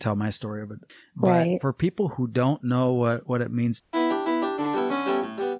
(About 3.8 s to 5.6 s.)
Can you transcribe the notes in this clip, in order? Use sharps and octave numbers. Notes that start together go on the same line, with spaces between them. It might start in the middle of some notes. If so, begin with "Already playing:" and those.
B3 E4
D4 G4 D5
B3 E4
D4 G4 D5
D3 D4
G3 B3 E4 A4
D3 C#4
G3 B3 E4 A4
A2
G3 B3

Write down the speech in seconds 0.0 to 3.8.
tell my story but but Right. for people who don't know what what it means